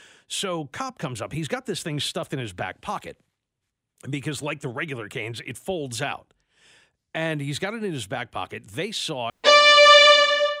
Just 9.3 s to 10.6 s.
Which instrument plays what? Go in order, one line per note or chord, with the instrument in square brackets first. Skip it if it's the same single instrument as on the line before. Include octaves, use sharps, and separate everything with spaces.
[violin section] D5